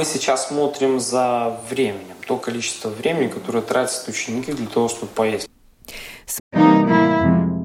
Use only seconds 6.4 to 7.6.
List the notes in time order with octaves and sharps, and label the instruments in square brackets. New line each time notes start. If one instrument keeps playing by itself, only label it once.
[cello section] C3 E3 G3 A#3 D#4
A2 E3 G3 A#3 E4
F2 C3 F3 G#3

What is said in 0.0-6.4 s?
сейчас смотрим за временем, то количество времени, которое тратят ученики для того, чтобы поесть. С